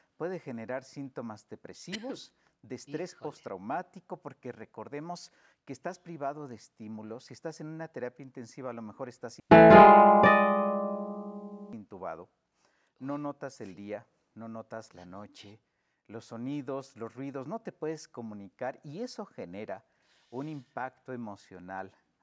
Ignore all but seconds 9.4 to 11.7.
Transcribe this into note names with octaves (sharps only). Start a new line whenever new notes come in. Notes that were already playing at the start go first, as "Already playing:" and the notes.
E3 A3
G3 G#3 F4
D5 D#5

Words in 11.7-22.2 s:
intubado, no notas el día, no notas la noche, los sonidos, los ruidos, no te puedes comunicar y eso genera un impacto emocional